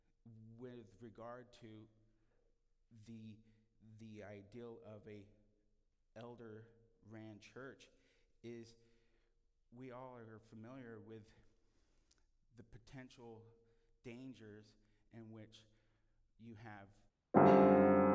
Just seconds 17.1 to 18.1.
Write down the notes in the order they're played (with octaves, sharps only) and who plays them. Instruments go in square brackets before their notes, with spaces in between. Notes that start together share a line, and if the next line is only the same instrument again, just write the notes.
[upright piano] F#2 D3 G3 C4 F4